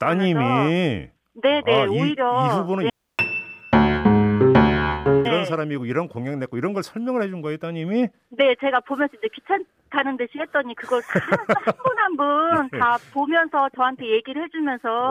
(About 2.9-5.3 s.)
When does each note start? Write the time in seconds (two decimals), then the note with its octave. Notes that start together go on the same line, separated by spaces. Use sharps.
3.19 E7
3.73 D2
4.05 G#2
4.41 C3
4.55 D2
5.06 C#3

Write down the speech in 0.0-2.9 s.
따님이 네네 아, 이, 오히려 이 후보는 네.